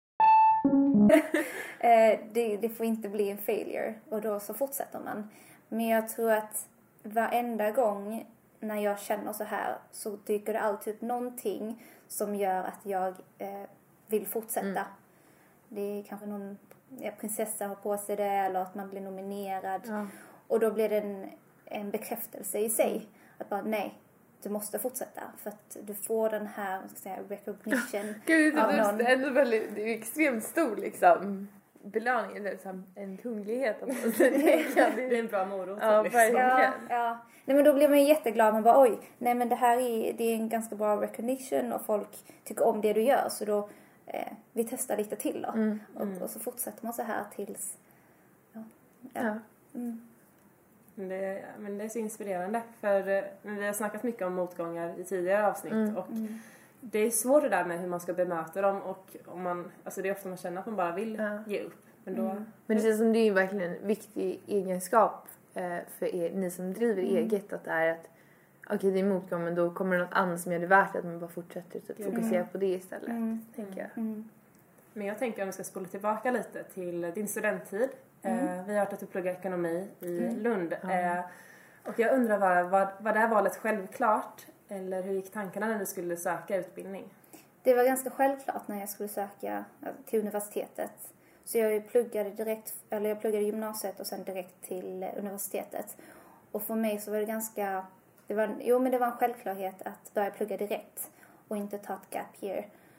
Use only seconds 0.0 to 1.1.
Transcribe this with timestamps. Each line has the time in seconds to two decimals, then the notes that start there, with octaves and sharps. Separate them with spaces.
0.20 A5
0.65 C#4
0.94 G#3